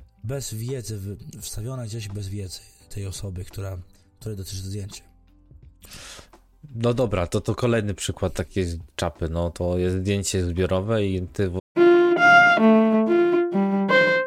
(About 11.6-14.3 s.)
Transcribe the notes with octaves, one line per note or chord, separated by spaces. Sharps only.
F4
F5
A3
F4
G3
C5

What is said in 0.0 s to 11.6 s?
bez wiedzy, wstawione gdzieś bez wiedzy tej osoby, która, której dotyczy zdjęcie. No dobra, to to kolejny przykład takiej czapy, no to jest zdjęcie zbiorowe i ty,